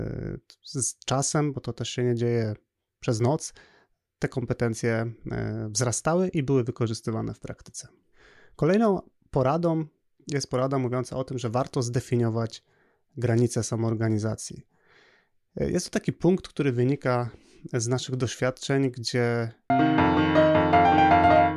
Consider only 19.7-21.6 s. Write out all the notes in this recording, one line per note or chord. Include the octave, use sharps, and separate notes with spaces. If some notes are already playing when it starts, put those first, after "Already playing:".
Already playing: C3 F5
D#3
F2
D#3
D#3 D#5
F2
F2 F5
G5
D#3
G5
F2 F5
F5
D#3 D#5
F5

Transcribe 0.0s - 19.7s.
z czasem, bo to też się nie dzieje przez noc, te kompetencje wzrastały i były wykorzystywane w praktyce. Kolejną poradą jest porada mówiąca o tym, że warto zdefiniować granice samoorganizacji. Jest to taki punkt, który wynika z naszych doświadczeń, gdzie